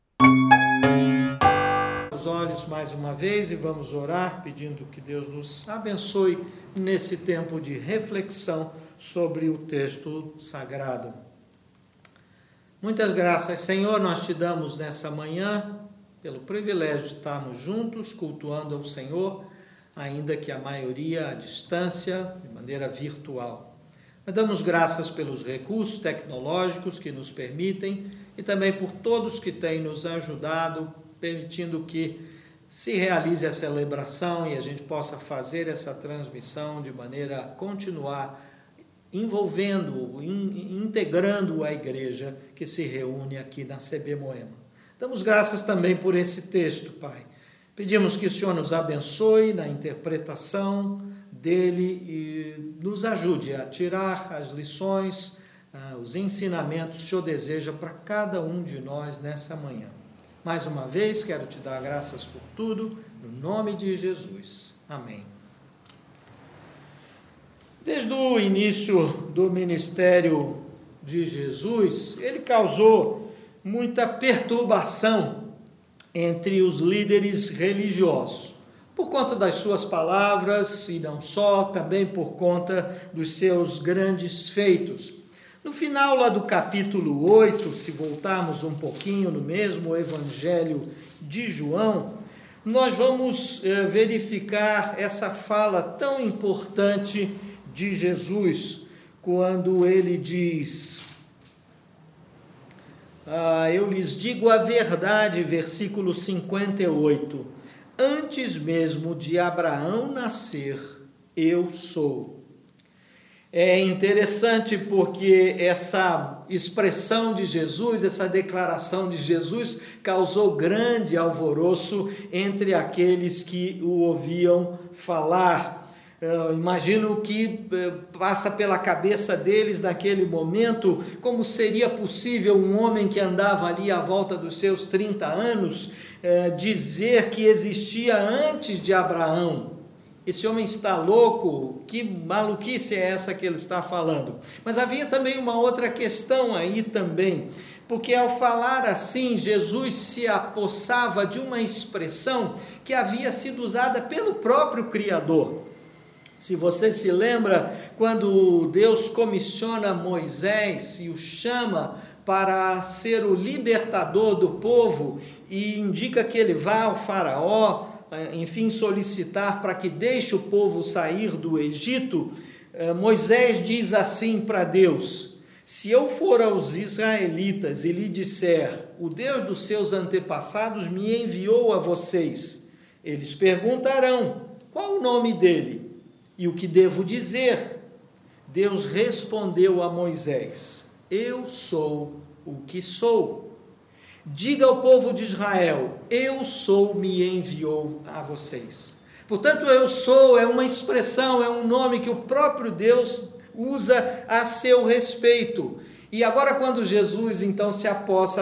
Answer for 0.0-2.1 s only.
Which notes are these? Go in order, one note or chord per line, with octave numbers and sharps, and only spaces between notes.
C3 C#6 C#7
G#5 G#6
C#3
G1 G5 D6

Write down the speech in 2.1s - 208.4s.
os olhos mais uma vez e vamos orar pedindo que Deus nos abençoe nesse tempo de reflexão sobre o texto sagrado. Muitas graças, Senhor, nós te damos nessa manhã pelo privilégio de estarmos juntos cultuando ao Senhor ainda que a maioria à distância, de maneira virtual. Mas damos graças pelos recursos tecnológicos que nos permitem e também por todos que têm nos ajudado, permitindo que se realize a celebração e a gente possa fazer essa transmissão de maneira continuar envolvendo, integrando a igreja que se reúne aqui na CB Moema. Damos graças também por esse texto, Pai Pedimos que o Senhor nos abençoe na interpretação dele e nos ajude a tirar as lições, ah, os ensinamentos que o Senhor deseja para cada um de nós nessa manhã. Mais uma vez, quero te dar graças por tudo, no nome de Jesus. Amém. Desde o início do ministério de Jesus, ele causou muita perturbação entre os líderes religiosos, por conta das suas palavras e não só, também por conta dos seus grandes feitos. No final lá do capítulo 8, se voltarmos um pouquinho no mesmo Evangelho de João, nós vamos eh, verificar essa fala tão importante de Jesus, quando ele diz: ah, eu lhes digo a verdade, versículo 58. Antes mesmo de Abraão nascer, eu sou. É interessante porque essa expressão de Jesus, essa declaração de Jesus, causou grande alvoroço entre aqueles que o ouviam falar. Imagino que eh, passa pela cabeça deles naquele momento como seria possível um homem que andava ali à volta dos seus 30 anos eh, dizer que existia antes de Abraão esse homem está louco, que maluquice é essa que ele está falando? Mas havia também uma outra questão aí também, porque ao falar assim, Jesus se apossava de uma expressão que havia sido usada pelo próprio Criador. Se você se lembra, quando Deus comissiona Moisés e o chama para ser o libertador do povo e indica que ele vá ao Faraó enfim, solicitar para que deixe o povo sair do Egito, eh, Moisés diz assim para Deus: Se eu for aos israelitas e lhe disser, o Deus dos seus antepassados me enviou a vocês, eles perguntarão: qual o nome dele? E o que devo dizer? Deus respondeu a Moisés: Eu sou o que sou. Diga ao povo de Israel: Eu sou, me enviou a vocês. Portanto, eu sou é uma expressão, é um nome que o próprio Deus usa a seu respeito. E agora, quando Jesus então se apossa